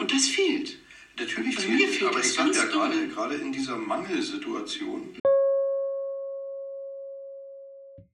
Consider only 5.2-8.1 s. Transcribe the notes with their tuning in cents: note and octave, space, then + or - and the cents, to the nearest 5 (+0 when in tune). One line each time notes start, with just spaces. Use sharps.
C#5 -20